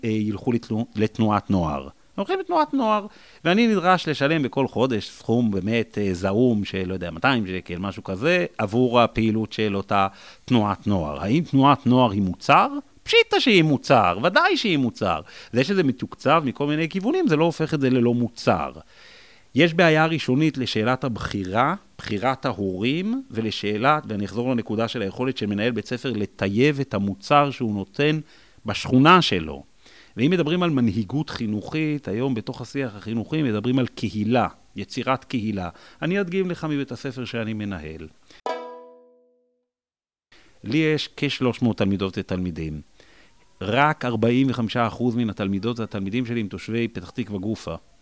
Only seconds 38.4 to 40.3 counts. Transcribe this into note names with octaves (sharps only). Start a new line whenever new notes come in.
B3 E4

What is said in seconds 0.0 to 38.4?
uh, ילכו לתנו, לתנועת נוער. הולכים לתנועת נוער, ואני נדרש לשלם בכל חודש סכום באמת אה, זעום של, לא יודע, 200 שקל, משהו כזה, עבור הפעילות של אותה תנועת נוער. האם תנועת נוער היא מוצר? פשיטה שהיא מוצר, ודאי שהיא מוצר. זה שזה מתוקצב מכל מיני כיוונים, זה לא הופך את זה ללא מוצר. יש בעיה ראשונית לשאלת הבחירה, בחירת ההורים, ולשאלת, ואני אחזור לנקודה של היכולת של מנהל בית ספר לטייב את המוצר שהוא נותן בשכונה שלו. ואם מדברים על מנהיגות חינוכית, היום בתוך השיח החינוכי מדברים על קהילה, יצירת קהילה. אני אדגים לך מבית הספר שאני מנהל.